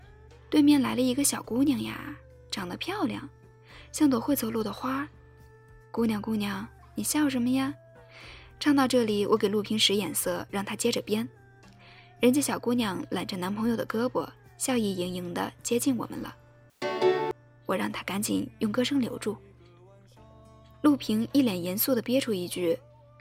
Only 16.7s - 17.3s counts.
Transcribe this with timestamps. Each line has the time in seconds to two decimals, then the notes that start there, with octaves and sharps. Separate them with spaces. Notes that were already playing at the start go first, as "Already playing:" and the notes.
16.82 A3 D4 F#4
17.01 D3 F#4 A4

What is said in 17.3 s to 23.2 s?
我让他赶紧用歌声留住。陆平一脸严肃的憋出一句。